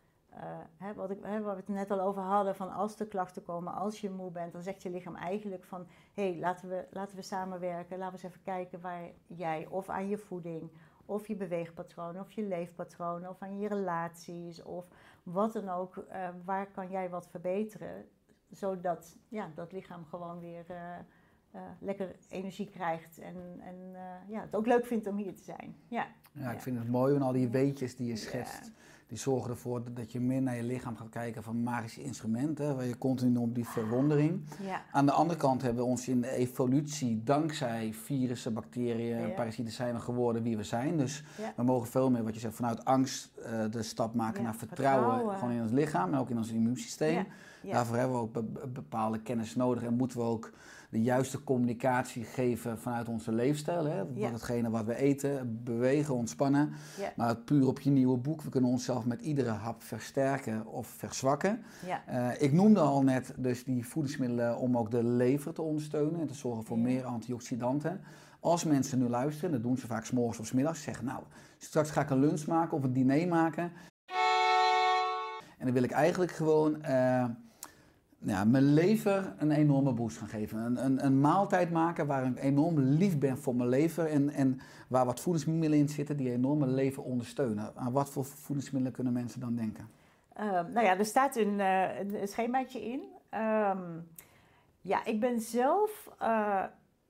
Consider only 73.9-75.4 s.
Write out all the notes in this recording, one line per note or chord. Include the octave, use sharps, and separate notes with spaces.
F#4 A4